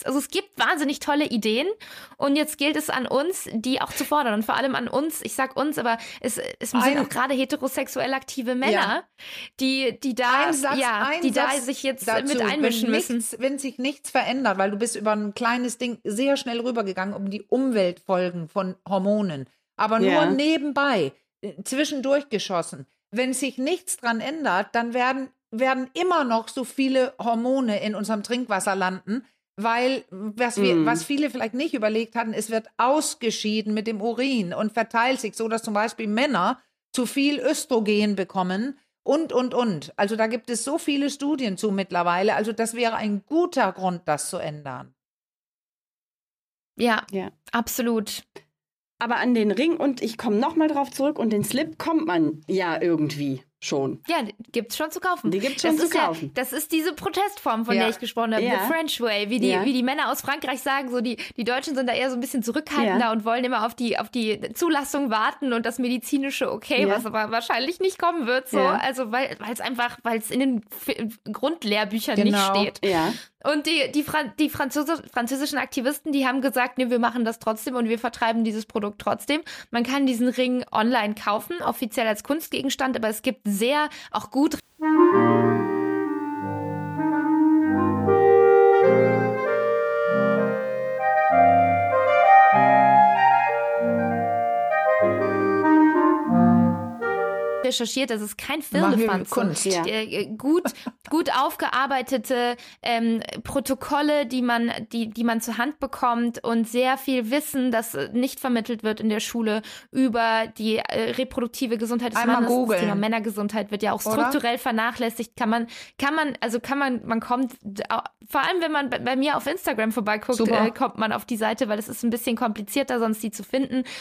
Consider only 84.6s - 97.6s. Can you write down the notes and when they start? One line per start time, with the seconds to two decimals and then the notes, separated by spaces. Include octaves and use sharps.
84.81 D#4
84.96 D4 F4
85.11 A#2 G3 A#3 D#4 G4
85.27 F4 G#4
85.42 D#4 G4
86.05 D4
86.35 G#2 D#3 G3
86.97 D#4
87.10 D4
87.23 D#4
87.59 G2 D#3 G#3 C4 D#4
87.74 D4 F4
88.06 G4 A#4
88.72 A#4
88.83 A#2 F3 G#3 C4 G#4 C5
89.35 C5
89.44 A#4 D5
90.07 C3 F3 G#3 C4
90.37 C5 D#5
90.99 D#5 G5
91.14 D#5 G5
91.30 G2 F3 C4 D5 F5
91.88 D5
91.92 C5 D#5
92.07 D5 F5
92.22 D#5 G5
92.53 C3 G3 C4 F5 G#5
93.15 G5 A#5
93.30 F5 G#5
93.46 A#4 D5
93.77 G#2 F3 A#3
93.98 G5
94.08 D5 F5
94.70 D#5 G5
94.85 C5 D#5
95.01 G#2 G3 C4 F4 G#4
95.17 D#4 G4
95.63 D#4
95.78 D#4
95.94 D4 F4
96.25 G#2 F3 A#3
97.01 G4 A#4
97.17 A#4 D5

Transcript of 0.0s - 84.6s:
Also es gibt wahnsinnig tolle Ideen und jetzt gilt es an uns, die auch zu fordern und vor allem an uns. Ich sag uns, aber es, es sind auch gerade heterosexuell aktive Männer, die, die da, Satz, ja, die Satz da sich jetzt mit einmischen müssen. Sich nichts verändert, weil du bist über ein kleines Ding sehr schnell rübergegangen um die Umweltfolgen von Hormonen, aber nur nebenbei, zwischendurch geschossen. Wenn sich nichts dran ändert, dann werden, werden immer noch so viele Hormone in unserem Trinkwasser landen, weil was wir, mm. was viele vielleicht nicht überlegt hatten, es wird ausgeschieden mit dem Urin und verteilt sich so, dass zum Beispiel Männer zu viel Östrogen bekommen und, und, und. Also da gibt es so viele Studien zu mittlerweile. Also das wäre ein guter Grund, das zu ändern. Ja, ja. absolut. Aber an den Ring und ich komme nochmal drauf zurück und den Slip kommt man ja irgendwie schon. Ja, gibt's schon zu kaufen. Die gibt's schon das zu kaufen. Ja, das ist diese Protestform, von ja. der ich gesprochen habe, ja. the French way, wie die wie die Männer aus Frankreich sagen, so die die Deutschen sind da eher so ein bisschen zurückhaltender und wollen immer auf die auf die Zulassung warten und das medizinische okay, was aber wahrscheinlich nicht kommen wird so, also weil weil es einfach weil es in den Grundlehrbüchern genau. nicht steht. Ja. Und die, die, Fran die Franzose französischen Aktivisten, die haben gesagt, nee, wir machen das trotzdem und wir vertreiben dieses Produkt trotzdem. Man kann diesen Ring online kaufen, offiziell als Kunstgegenstand, aber es gibt sehr auch gut